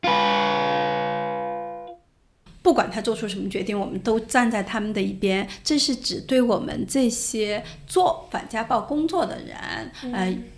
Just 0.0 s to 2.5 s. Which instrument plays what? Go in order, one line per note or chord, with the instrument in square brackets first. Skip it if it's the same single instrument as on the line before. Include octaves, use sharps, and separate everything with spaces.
[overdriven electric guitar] F4 B4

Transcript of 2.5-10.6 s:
不管他做出什么决定，我们都站在他们的一边。这是指对我们这些做反家暴工作的人，呃。